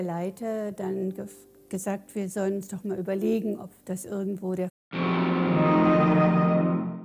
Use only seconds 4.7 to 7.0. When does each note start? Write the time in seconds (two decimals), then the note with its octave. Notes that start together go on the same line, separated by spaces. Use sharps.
4.93 F2 C3 F#3
5.46 D#3 A3 D#5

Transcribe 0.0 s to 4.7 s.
Leiter dann ge gesagt, wir sollen uns doch mal überlegen, ob das irgendwo der